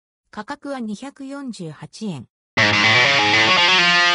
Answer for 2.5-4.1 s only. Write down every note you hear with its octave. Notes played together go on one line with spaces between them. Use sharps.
A2
G#2
G#2
A2
B2
C#3
G#2
A2
F#3
F3
F#3
F3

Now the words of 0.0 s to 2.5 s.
価格は248円。